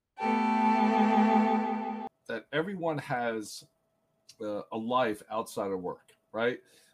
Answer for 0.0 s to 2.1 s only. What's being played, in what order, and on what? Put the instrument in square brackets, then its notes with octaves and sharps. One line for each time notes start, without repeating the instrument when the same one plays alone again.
[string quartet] A3 B3 G4 A4